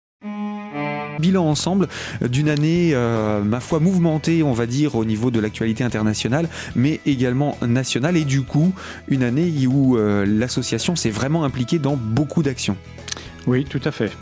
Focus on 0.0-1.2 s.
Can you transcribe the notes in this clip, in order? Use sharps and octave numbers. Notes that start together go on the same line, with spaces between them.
G#3
D3